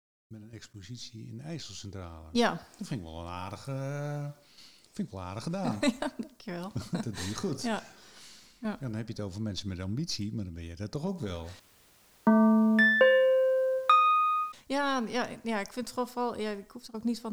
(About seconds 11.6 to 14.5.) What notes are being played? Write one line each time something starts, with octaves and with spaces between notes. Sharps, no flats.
A3
A6
C5
D#6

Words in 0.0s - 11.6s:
met een expositie in de IJsselcentrale. ja. Dat vind ik wel een aardige, vind ik wel aardig gedaan. ja dankjewel. dat doe je goed. Ja. Ja, dan heb je het over mensen met ambitie, maar dan ben je dat toch ook wel.